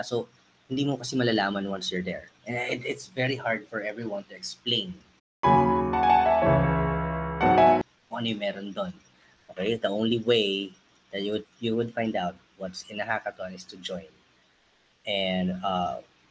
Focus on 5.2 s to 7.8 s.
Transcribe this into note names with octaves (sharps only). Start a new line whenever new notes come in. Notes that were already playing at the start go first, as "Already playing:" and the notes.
D#2 C#3 F#3 G#5 B5
F#5 A5
G#5
F#5 A5
E5 G#5
C#2 C#3 E3 C#5 E5
G#2 F#3 B3 F#5 A5
E5 G#5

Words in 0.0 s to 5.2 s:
So hindi mo kasi malalaman once you're there. And it, it's very hard for everyone to explain